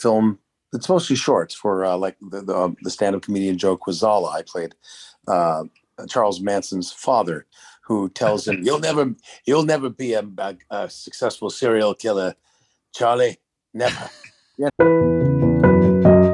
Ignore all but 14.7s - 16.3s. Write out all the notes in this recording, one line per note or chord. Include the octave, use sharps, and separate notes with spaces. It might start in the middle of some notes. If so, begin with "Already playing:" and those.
E3 B4
E2
C#3
E2
F#2 B4
F#2
F#2 D#5